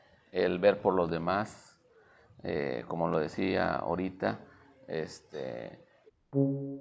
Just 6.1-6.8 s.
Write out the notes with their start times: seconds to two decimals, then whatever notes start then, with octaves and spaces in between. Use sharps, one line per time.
6.34 C#3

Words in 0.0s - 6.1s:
el ver por los demás, como lo decía ahorita, este,